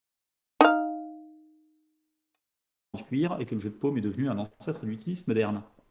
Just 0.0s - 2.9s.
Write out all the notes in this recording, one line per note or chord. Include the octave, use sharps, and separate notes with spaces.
D#4 F5